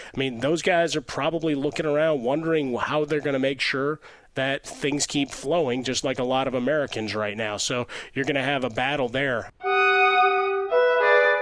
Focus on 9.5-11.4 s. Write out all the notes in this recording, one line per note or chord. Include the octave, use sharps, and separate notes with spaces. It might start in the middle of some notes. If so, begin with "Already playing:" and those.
G4 F#5 D#6
G4
B4 E5
G#4 D5